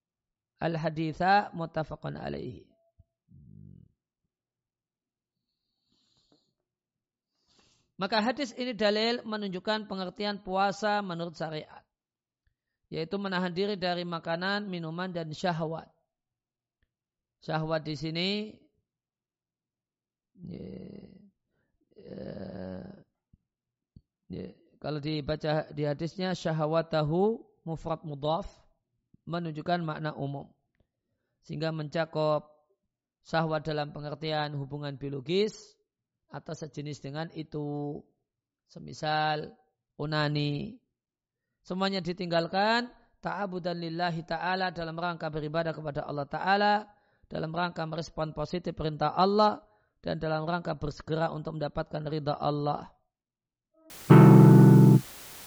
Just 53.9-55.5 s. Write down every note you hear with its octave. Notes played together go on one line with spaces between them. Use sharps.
C3 D#3 G3 E4 F#4 A4